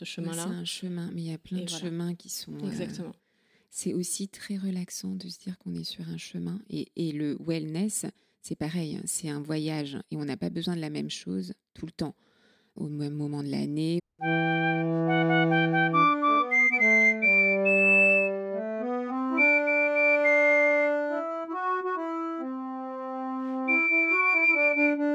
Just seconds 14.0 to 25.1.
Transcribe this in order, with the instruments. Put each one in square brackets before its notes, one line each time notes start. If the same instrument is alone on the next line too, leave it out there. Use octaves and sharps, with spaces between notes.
[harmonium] E3 [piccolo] G5
[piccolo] F#5
F#5
G5
G5
[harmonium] D4 [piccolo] D6
[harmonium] A3 [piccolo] D6
[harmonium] B3
[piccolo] C7
[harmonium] B3 [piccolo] D7
[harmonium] A3 [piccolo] C7
[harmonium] G3 [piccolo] D7
[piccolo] E7
[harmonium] A3
B3
C4
E4
[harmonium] D4 [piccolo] D7
[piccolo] D7
D7
C7
[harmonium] E4
E4
F#4
F#4
E4
C4
[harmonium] E4 [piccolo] D7
[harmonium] E4
F#4
E4
E4
D4
D4
D4